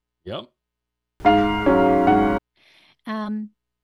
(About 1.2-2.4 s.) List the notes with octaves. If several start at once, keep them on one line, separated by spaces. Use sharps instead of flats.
G#2 F5
F#3 C#4
G#2 F#5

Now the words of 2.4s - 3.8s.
Um,